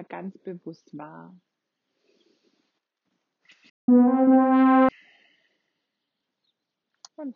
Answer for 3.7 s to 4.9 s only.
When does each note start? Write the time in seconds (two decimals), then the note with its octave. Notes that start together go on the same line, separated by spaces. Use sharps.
3.88 B3
4.07 C4
4.27 C4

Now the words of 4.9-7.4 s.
Und